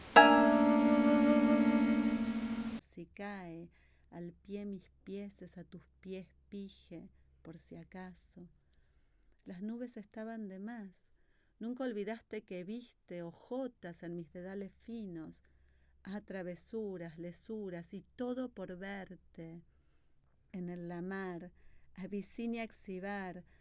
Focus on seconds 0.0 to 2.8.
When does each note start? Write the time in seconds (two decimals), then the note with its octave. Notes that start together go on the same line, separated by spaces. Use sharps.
0.16 A3 A#3 C#4 D4 A#4 E5 G#5